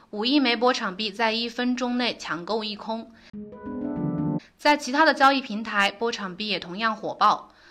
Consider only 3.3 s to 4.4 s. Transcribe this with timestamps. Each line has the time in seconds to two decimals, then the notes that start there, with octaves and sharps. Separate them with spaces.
3.33 G#3
3.52 B4
3.66 B3 C4 D4
3.81 D4 E5
3.96 D3 D#3 F3 G3 A3
4.18 D#3 F#3 A#3 C4 D4